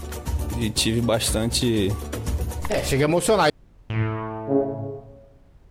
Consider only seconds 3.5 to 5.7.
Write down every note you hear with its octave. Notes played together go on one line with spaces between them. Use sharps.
A2
C#3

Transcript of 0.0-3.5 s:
e, tive bastante é, chega a emocionar.